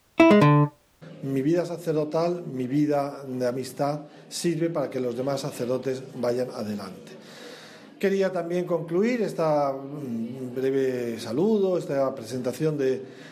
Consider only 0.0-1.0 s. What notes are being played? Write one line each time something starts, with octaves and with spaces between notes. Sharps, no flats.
E4
G#3
D3